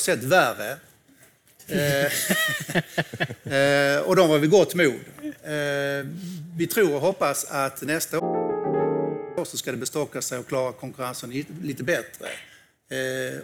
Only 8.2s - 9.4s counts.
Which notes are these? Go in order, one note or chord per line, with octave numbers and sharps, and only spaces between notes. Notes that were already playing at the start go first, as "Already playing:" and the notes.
Already playing: F3 A#3 D#4 G4 G#4
A4
G#4
D#3 F#3 A#3 C#4 G4
G#4
A4